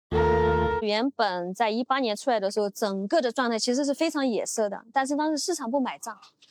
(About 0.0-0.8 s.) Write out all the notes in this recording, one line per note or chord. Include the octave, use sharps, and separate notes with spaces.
D#2 A3 F4 A4 A#4